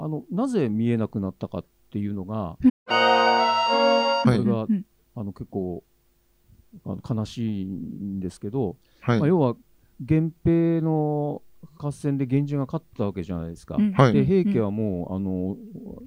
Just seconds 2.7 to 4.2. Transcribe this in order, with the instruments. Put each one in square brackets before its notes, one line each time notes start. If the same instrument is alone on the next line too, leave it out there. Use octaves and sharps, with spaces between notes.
[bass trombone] A#2 [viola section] C5 D#5 F#5 [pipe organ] A#5
[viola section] E5
[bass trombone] A#3 [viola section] C#4 C#5 F5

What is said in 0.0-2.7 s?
あのなぜ見えなくなったかっていうのが、うん。